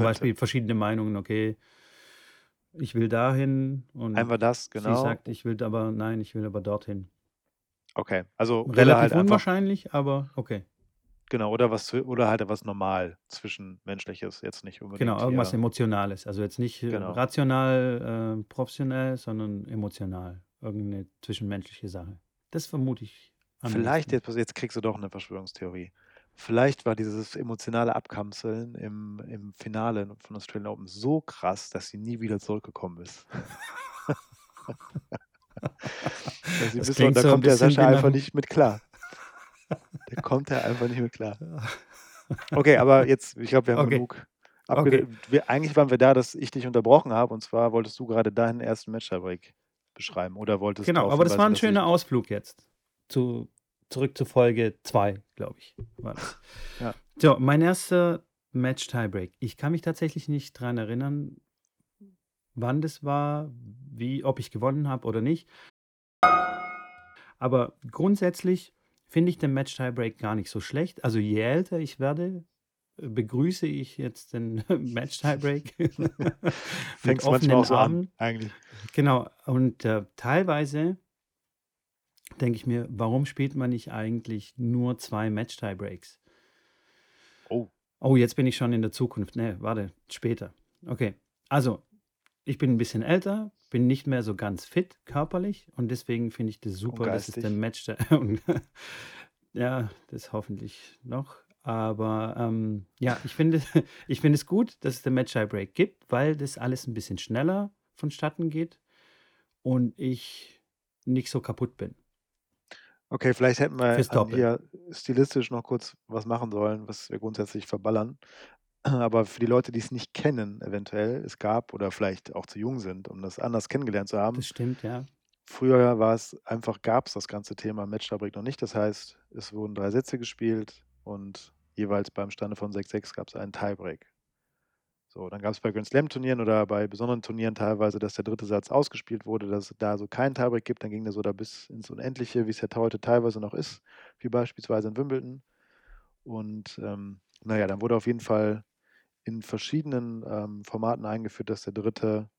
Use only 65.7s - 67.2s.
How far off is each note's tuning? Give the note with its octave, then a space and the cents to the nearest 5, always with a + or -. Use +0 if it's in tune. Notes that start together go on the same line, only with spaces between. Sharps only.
F#5 -45 D#6 +0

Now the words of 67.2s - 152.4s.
Aber grundsätzlich finde ich den Match-Tiebreak gar nicht so schlecht. Also je älter ich werde, begrüße ich jetzt den Match-Tiebreak mit fängst manchmal auch so an, eigentlich. Genau, und äh, teilweise denke ich mir, warum spielt man nicht eigentlich nur zwei Match-Tiebreaks? Oh, Oh, jetzt bin ich schon in der Zukunft. Nee, warte, später. Okay, also ich bin ein bisschen älter, bin nicht mehr so ganz fit körperlich und deswegen finde ich das Und super, dass es den geistig. Match ja, das hoffentlich noch. Aber, ähm, ja, ich finde ich finde es gut, dass es den Match-Tie-Break gibt, weil das alles ein bisschen schneller vonstatten geht und ich nicht so kaputt bin. Okay, vielleicht hätten wir hier stilistisch noch kurz was machen sollen, was wir grundsätzlich verballern. Aber für die Leute, die es nicht kennen eventuell, es gab oder vielleicht auch zu jung sind, um das anders kennengelernt zu haben Das stimmt, ja. früher war es einfach gab's das ganze Thema Match-Tie-Break noch nicht. Das heißt, es wurden 3 Sätze gespielt und jeweils beim Stande von 6:6 gab's einen Tie-Break. So, dann gab's bei Grand Slam-Turnieren oder bei besonderen Turnieren teilweise, dass der 3. Satz ausgespielt wurde, dass es da so keinen Tie-Break gibt. Dann ging der so da bis ins Unendliche, wie's ja heute teilweise noch ist, wie beispielsweise in Wimbledon. Und, ähm, na ja, dann wurde auf jeden Fall in verschiedenen, ähm, Formaten eingeführt, dass der 3.